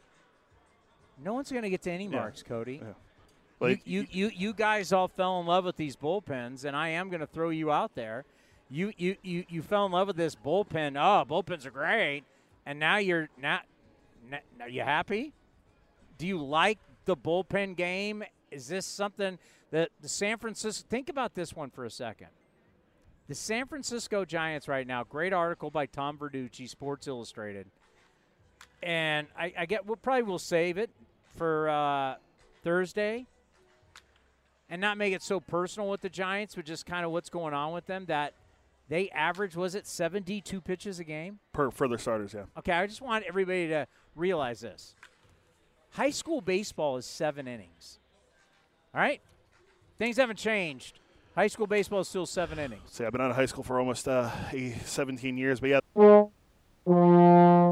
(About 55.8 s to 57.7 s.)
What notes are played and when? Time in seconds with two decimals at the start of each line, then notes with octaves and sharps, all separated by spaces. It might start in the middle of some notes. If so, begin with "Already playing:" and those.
55.97 G#3
56.88 F3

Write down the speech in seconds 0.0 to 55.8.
No one's going to get to any Yeah. marks, Cody. Yeah. You, Like, you, you, you guys all fell in love with these bullpens, and I am going to throw you out there. You, you, you, you fell in love with this bullpen. Oh, bullpens are great, and now you're not. Now, are you happy? Do you like the bullpen game? Is this something that the San Francisco? Think about this one for a second. The San Francisco Giants right now. Great article by Tom Verducci, Sports Illustrated, and I, I get. We'll probably will save it for uh, Thursday and not make it so personal with the Giants, but just kind of what's going on with them. That they average was it 72 pitches a game? per further starters, yeah. Okay, I just want everybody to realize this. High school baseball is seven innings. All right? Things haven't changed. High school baseball is still seven innings. See, I've been out of high school for almost uh, eh, 17 years, but yeah,